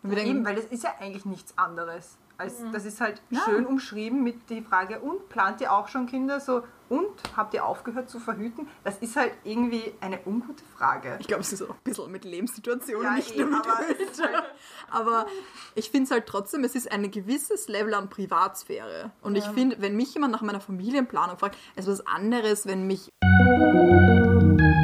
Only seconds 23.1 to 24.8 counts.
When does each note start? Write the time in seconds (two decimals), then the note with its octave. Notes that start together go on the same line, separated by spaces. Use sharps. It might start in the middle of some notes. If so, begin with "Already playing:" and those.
23.22 F#2 F#5
23.39 B3
23.57 D#4
23.73 F3
23.91 F#2
24.08 A#3
24.24 F#2
24.41 D#3
24.59 D#2 G#5